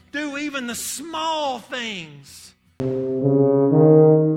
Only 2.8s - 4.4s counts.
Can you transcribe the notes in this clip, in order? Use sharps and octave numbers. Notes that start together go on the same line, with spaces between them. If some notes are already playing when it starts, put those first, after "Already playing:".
Already playing: C3
C#3
D#3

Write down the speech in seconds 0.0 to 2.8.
do even the small things